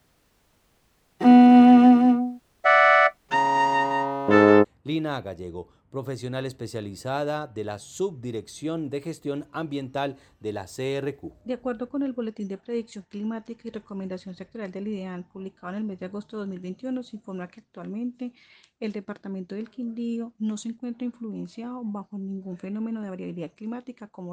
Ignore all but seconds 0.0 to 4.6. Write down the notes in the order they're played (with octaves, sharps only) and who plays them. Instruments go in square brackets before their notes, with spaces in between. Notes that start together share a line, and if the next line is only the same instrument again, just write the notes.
[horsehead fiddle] B3
[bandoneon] D5 E5 F#5
[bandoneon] C#3 [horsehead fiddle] A#5
[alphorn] G#2 [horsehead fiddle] G#3 A4